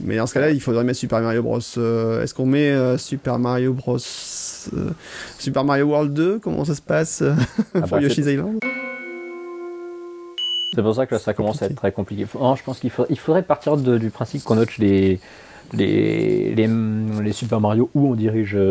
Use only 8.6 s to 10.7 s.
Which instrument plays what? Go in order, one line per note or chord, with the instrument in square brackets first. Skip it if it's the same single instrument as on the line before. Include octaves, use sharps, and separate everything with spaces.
[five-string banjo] B3 C4 [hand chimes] C#7
[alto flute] F4
[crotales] F#7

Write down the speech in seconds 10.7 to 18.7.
C'est pour ça que là, ça commence à être très compliqué. je pense qu'il faudrait, il faudrait partir du principe qu'on note les, les, les, les, Super Mario où on dirige